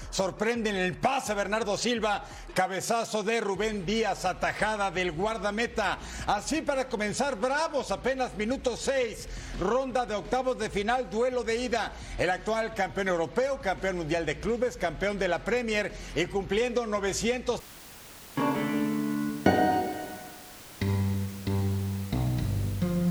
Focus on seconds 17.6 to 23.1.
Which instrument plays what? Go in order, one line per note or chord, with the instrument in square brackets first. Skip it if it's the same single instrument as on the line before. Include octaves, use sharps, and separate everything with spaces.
[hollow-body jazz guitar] C#3 A#3 D4
D3 A3
[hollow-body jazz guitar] D#4 [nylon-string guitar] F#5
[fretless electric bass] G2
G2
B1
G1
F3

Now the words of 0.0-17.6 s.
Sorprende en el pase Bernardo Silva, cabezazo de Rubén Díaz, atajada del guardameta. Así para comenzar, bravos, apenas minuto 6, ronda de octavos de final, duelo de ida. El actual campeón europeo, campeón mundial de clubes, campeón de la Premier y cumpliendo 900